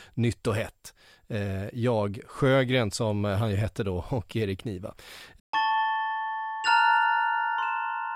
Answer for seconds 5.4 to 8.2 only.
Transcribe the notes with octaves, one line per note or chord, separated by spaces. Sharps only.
A5 C#6 A6 G7
A5 A#5 F6 F#6 A6 F7
C6 E7